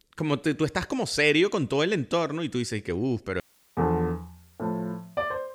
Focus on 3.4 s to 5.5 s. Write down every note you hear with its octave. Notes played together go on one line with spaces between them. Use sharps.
E2 D3 F3
A2 F3
D5
C5